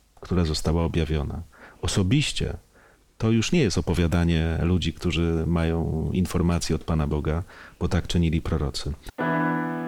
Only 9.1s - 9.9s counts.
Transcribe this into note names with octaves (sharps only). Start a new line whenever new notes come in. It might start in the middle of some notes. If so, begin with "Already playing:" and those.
E3 B3 D4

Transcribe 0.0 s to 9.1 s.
która została objawiona. Osobiście to już nie jest opowiadanie ludzi, którzy mają informacje od Pana Boga, bo tak czynili prorocy.